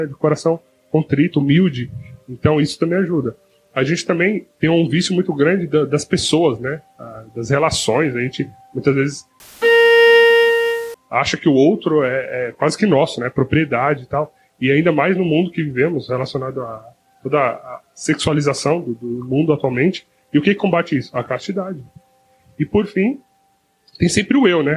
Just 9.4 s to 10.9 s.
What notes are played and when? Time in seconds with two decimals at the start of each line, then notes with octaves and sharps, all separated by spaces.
9.62 A#4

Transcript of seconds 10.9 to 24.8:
acha que o outro é, é quase que nosso, né? Propriedade e tal. E ainda mais no mundo que vivemos, relacionado a toda a sexualização do, do mundo atualmente. E o que combate isso? A castidade. E por fim, tem sempre o eu, né?